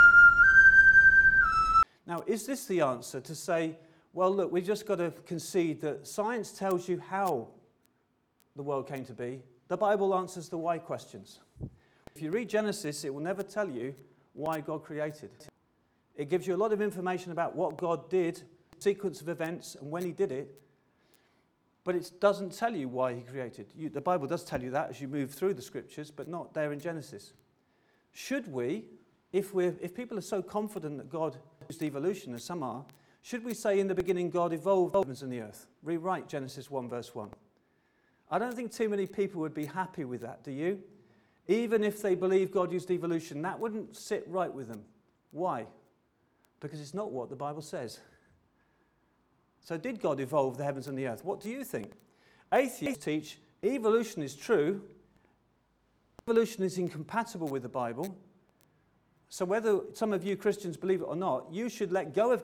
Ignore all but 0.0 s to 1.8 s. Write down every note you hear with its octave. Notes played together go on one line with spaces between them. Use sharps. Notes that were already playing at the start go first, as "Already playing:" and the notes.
Already playing: F6
G6
F6
E6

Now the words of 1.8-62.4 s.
Now, is this the answer to say, well, look, we've just got to concede that science tells you how the world came to be? The Bible answers the why questions. If you read Genesis, it will never tell you why God created. It gives you a lot of information about what God did, sequence of events, and when He did it, but it doesn't tell you why he created. You, the Bible does tell you that as you move through the scriptures, but not there in Genesis. Should we, if, we if people are so confident that God used evolution, as some are, should we say in the beginning God evolved heavens and the earth? Rewrite Genesis 1, verse 1. I don't think too many people would be happy with that, do you? Even if they believe God used evolution, that wouldn't sit right with them. Why? Because it's not what the Bible says. So, did God evolve the heavens and the earth? What do you think? Atheists teach evolution is true, evolution is incompatible with the Bible. So, whether some of you Christians believe it or not, you should let go of